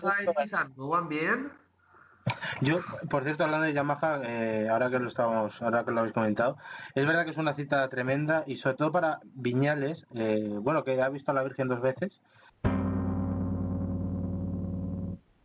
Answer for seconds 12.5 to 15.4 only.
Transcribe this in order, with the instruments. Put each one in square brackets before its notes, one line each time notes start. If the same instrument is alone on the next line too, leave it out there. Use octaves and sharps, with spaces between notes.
[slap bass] A1 F#2 G3 C4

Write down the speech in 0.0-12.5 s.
Yamaha en Misano no van bien, Yo, por cierto, hablando de Yamaha, eh, ahora que lo estamos, ahora que lo habéis comentado, es verdad que es una cita tremenda y sobre todo para Viñales, eh, bueno, que ha visto a la Virgen dos veces,